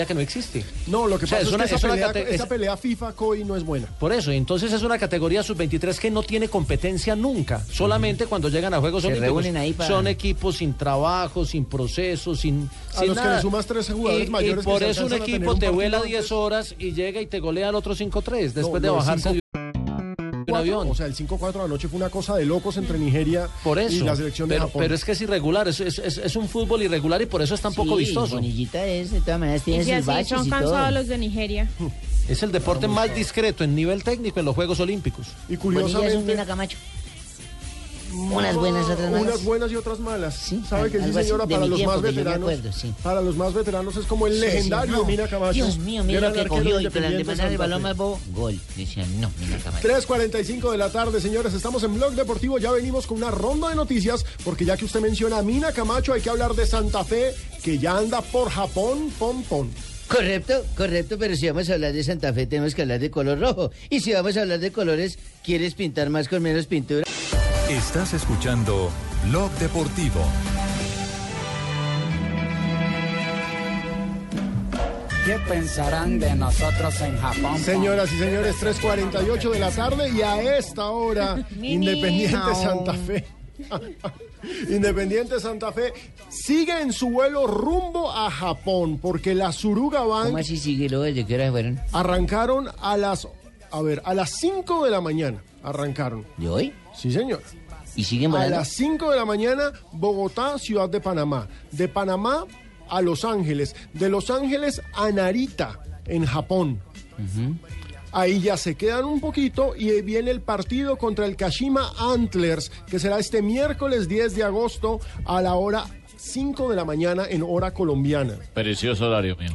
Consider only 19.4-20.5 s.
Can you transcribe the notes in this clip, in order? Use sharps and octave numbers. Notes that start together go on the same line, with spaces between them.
D3
B1
C#2
F#3
E3
B2